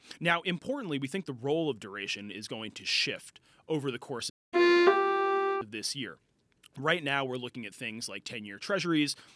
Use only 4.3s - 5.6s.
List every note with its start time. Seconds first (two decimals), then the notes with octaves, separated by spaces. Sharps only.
4.55 F4
4.86 G4